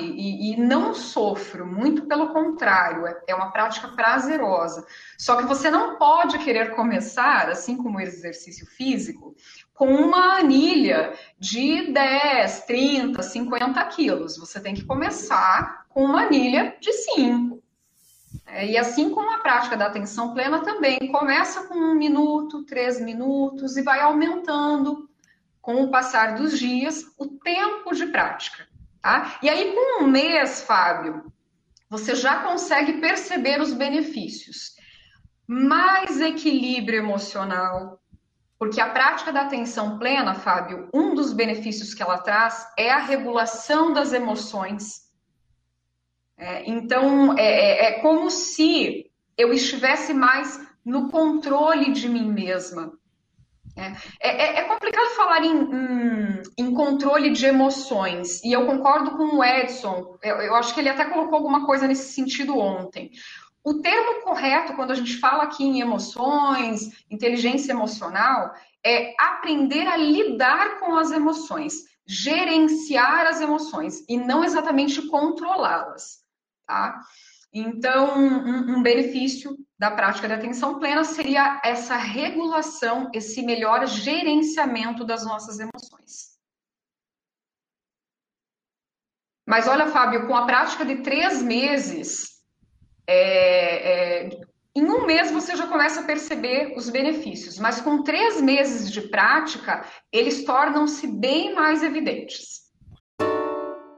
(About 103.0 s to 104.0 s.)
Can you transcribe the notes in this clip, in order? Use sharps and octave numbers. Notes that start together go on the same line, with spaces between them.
D4 D#4 F4 F#4 A4 D5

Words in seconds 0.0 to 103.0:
E, e, não sofro, muito pelo contrário, é, é uma prática prazerosa. Só que você não pode querer começar, assim como o exercício físico, com uma anilha de 10, 30, 50 quilos. Você tem que começar com uma anilha de 5. É, e assim como a prática da atenção plena também começa com um minuto, três minutos e vai aumentando com o passar dos dias o tempo de prática. Tá? E aí, com um mês, Fábio, você já consegue perceber os benefícios. Mais equilíbrio emocional, porque a prática da atenção plena, Fábio, um dos benefícios que ela traz é a regulação das emoções é, então, é, é, é, como se eu estivesse mais no controle de mim mesma. É, é, é complicado falar em, em, em, controle de emoções, e eu concordo com o Edson, eu, eu acho que ele até colocou alguma coisa nesse sentido ontem. O termo correto, quando a gente fala aqui em emoções, inteligência emocional, é aprender a lidar com as emoções, gerenciar as emoções e não exatamente controlá-las, tá? Então, um, um, benefício da prática de atenção plena seria essa regulação, esse melhor gerenciamento das nossas emoções. Mas olha, Fábio, com a prática de três meses, é, é, em um mês você já começa a perceber os benefícios, mas com três meses de prática, eles tornam-se bem mais evidentes.